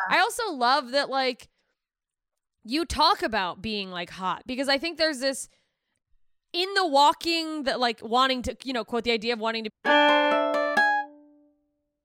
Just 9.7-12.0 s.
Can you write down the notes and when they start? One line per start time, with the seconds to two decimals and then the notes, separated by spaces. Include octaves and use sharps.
9.86 D4 G#5
10.08 C5
10.31 E5
10.54 D5
10.77 G#5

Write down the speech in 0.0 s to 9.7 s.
I also love that like you talk about being like hot because I think there's this in the walking that like wanting to you know quote the idea of wanting to